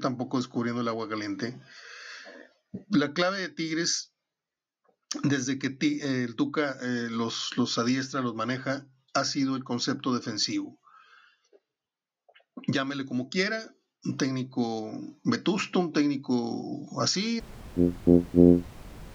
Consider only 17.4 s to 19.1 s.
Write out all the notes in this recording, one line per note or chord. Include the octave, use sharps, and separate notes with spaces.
F2
F2
F2